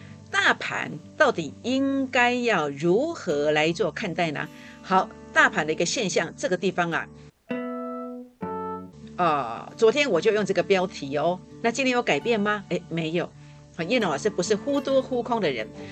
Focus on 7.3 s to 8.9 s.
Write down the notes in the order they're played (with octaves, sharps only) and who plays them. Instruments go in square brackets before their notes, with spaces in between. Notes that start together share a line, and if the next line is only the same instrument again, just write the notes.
[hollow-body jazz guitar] B3 [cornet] E5
[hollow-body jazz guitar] F#2 [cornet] A4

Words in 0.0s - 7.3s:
大盘到底应该要如何来做看待呢？好，大盘的一个现象，这个地方啊，